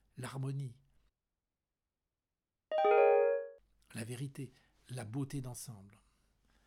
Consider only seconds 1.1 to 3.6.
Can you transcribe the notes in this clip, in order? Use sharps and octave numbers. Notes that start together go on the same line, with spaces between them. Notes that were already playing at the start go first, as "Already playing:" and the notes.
D#5
G5
G#4
A#4
C#5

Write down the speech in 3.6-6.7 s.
la vérité, la beauté d'ensemble.